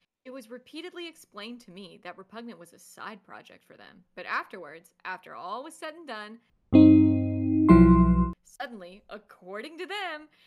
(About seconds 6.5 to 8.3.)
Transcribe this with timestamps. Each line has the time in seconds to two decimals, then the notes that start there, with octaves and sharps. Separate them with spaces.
6.73 G2 C4 D#4
7.69 B1 F3 F#3 E4 C6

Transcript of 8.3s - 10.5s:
suddenly, according to them,